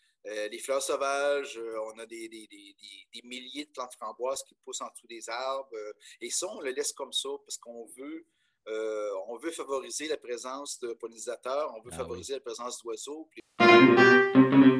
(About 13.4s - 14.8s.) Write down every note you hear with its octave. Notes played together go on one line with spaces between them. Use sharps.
A#2 F4
A#2
C3
A#2
B2 G4
C3
C#3
C3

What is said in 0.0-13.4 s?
euh, les fleurs sauvages, euh, on a des, des, des, des, milliers de plantes framboises qui poussent en dessous des arbres. Euh, et ça, on le laisse comme ça parce qu'on veut, on veut favoriser la présence de pollinisateurs, on veut ah favoriser la présence d'oiseaux, puis